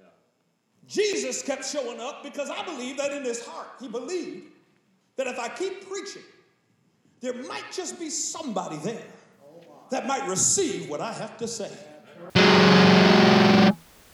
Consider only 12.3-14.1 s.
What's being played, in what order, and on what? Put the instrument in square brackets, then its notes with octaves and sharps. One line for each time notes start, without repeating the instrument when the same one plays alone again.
[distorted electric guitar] F#3 G#3